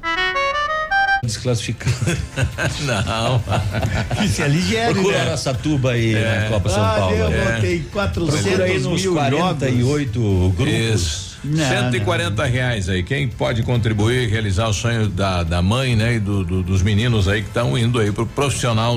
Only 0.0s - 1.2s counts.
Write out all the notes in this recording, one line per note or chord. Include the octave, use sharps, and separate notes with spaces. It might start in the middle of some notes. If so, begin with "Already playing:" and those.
E4
F#4
C#5
D5
D#5
G5
G5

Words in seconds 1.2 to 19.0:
desclassificado. Não. Isso é ligeiro, Procura né? Araçatuba aí É. na Copa São Ah, Paulo. eu É. botei 400 Procura aí nos mil 48 grupos. Isso. Não, 140 reais aí. Quem pode contribuir, realizar o sonho da, da mãe, né? E do- do- dos meninos aí que estão indo aí pro profissional